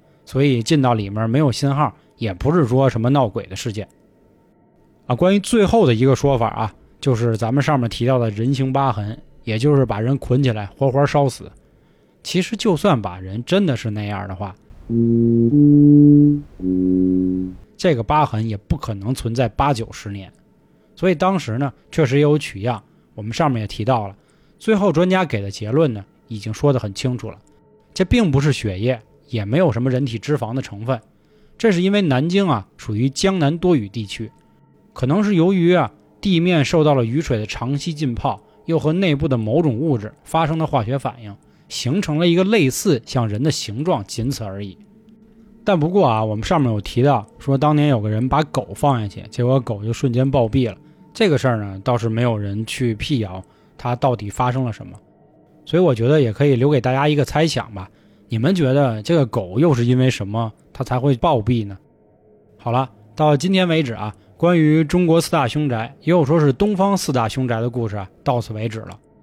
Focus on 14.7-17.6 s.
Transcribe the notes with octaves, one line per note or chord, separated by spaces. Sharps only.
A#2
D3
F#2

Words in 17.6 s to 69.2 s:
这个疤痕也不可能存在八九十年，所以当时呢确实也有取样。我们上面也提到了，最后专家给的结论呢已经说得很清楚了，这并不是血液，也没有什么人体脂肪的成分。这是因为南京啊属于江南多雨地区，可能是由于啊地面受到了雨水的长期浸泡，又和内部的某种物质发生了化学反应，形成了一个类似像人的形状，仅此而已。但不过啊，我们上面有提到说，当年有个人把狗放下去，结果狗就瞬间暴毙了。这个事儿呢，倒是没有人去辟谣，它到底发生了什么。所以我觉得也可以留给大家一个猜想吧。你们觉得这个狗又是因为什么它才会暴毙呢？好了，到今天为止啊，关于中国四大凶宅，也有说是东方四大凶宅的故事啊，到此为止了。